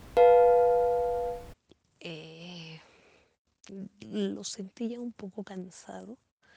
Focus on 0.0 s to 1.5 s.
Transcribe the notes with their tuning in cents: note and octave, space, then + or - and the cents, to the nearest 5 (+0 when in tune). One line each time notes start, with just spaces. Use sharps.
B4 -15 F5 +0 A5 -10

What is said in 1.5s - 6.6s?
eh, lo sentía un poco cansado,